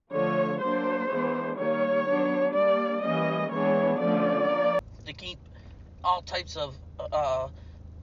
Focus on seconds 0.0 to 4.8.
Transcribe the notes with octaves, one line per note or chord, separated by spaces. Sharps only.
D3 F3 A3 C#5
F#3 A#3 D4 C5
E3 G#3 B3 D4
D#3 G3 A#3 C#5
F#3 B3 D4
G3 A#3 D4 D5
E3 G3 A#3 C#4 D#5
E3 G#3 B3 D4 C#5
D3 F3 A3 C#4 D5
F3 A#3